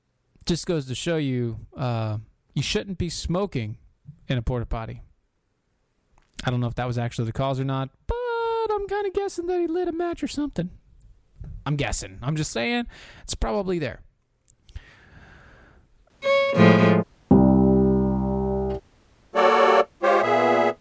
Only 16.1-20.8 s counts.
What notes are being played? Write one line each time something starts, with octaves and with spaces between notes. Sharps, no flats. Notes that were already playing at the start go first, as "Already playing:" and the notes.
C#5
A2 F3 G#3
C2 G3
G3 A#3 F#4 A4 C#5 D5
G#3 F4 G4 C5 C#5
A#2 B3 G#4 E5